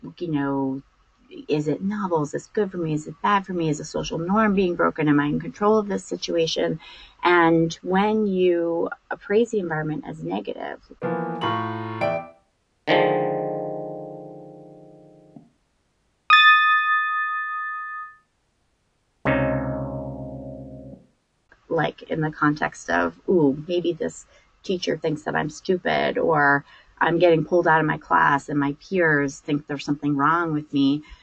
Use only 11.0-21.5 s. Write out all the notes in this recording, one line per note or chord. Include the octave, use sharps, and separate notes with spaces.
E3 F3 A#3 B3
A2 F4 A#5 C#6 F#7
E2 D5 E5 G5 D7
D3 D#3 F3 G#3
D#6 A6
C#2 C3 C#4 D#4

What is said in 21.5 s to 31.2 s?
like in the context of, ooh, maybe this teacher thinks that I'm stupid or I'm getting pulled out of my class and my peers think there's something wrong with me,